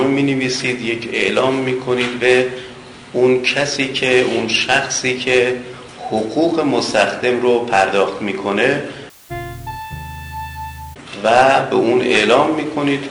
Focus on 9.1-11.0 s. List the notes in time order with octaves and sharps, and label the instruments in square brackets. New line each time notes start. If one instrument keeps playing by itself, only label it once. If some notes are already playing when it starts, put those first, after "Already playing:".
[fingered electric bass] E1 A#2 C#3 [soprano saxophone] F4
[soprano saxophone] A5
[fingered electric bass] D#2 C3 D#3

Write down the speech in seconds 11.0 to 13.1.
و به اون اعلام می‌کنید